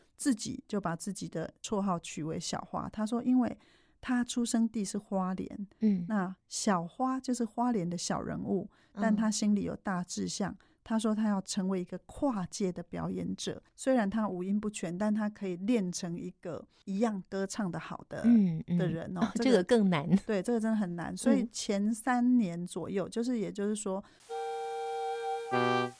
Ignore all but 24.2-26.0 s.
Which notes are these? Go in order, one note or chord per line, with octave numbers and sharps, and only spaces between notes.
A#4 G5
B2 G4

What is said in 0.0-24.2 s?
自己就把自己的绰号取为小花。他说，因为。他出生地是花莲，嗯，那小花就是花莲的小人物，但他心里有大志向，他说他要成为一个跨界的表演者，虽然他五音不全，但他可以练成一个一样歌唱的好的嗯，嗯的人哦，哦，这个更难。对，这个真的很难。所以前三年左右，嗯、就是也就是说。